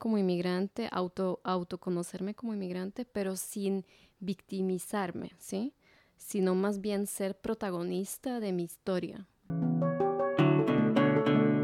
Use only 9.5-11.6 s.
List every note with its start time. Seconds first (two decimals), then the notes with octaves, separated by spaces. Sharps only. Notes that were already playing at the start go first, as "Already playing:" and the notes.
Already playing: C#3 E3
9.62 B3
9.82 C#5
10.00 G4
10.19 C#5
10.38 D3 F#3 E4
10.59 A4
10.68 B2 D3
10.78 A3
10.96 B2 D3 C#5
11.16 A4
11.26 B2 D3
11.35 A3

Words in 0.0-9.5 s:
como inmigrante, auto, autoconocerme como inmigrante, pero sin victimizarme, ¿sí? Sino más bien ser protagonista de mi historia